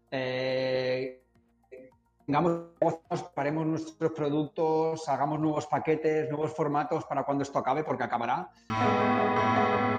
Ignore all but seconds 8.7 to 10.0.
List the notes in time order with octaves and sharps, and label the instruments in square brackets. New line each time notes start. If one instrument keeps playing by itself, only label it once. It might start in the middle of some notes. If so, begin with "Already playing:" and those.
Already playing: [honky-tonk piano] A2
G#3 B3
A2
G#3 B3
A2
G#3 B3
A2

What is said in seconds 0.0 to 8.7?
Eh, tengamos, paremos nuestros productos, hagamos nuevos paquetes, nuevos formatos para cuando esto acabe, porque acabará.